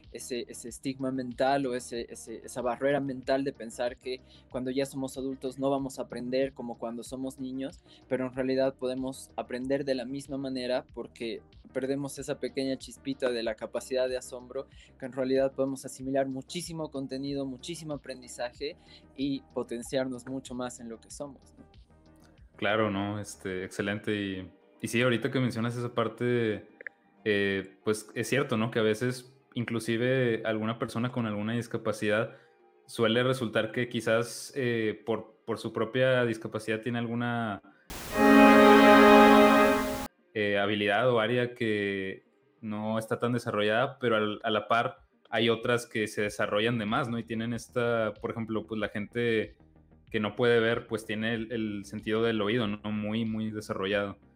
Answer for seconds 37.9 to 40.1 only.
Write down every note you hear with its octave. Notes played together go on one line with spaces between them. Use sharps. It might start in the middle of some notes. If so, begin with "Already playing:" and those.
A3 C4 C#4 G#4 D#5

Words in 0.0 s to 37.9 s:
ese, estigma mental o esa barrera mental de pensar que cuando ya somos adultos no vamos a aprender como cuando somos niños, pero en realidad podemos aprender de la misma manera porque perdemos esa pequeña chispita de la capacidad de asombro, que en realidad podemos asimilar muchísimo contenido, muchísimo aprendizaje y potenciarnos mucho más en lo que somos, ¿no? Claro, no, este, excelente y y sí, ahorita que mencionas esa parte, eh, pues es cierto, ¿no? Que a veces, inclusive alguna persona con alguna discapacidad, suele resultar que quizás eh, por, por, su propia discapacidad tiene alguna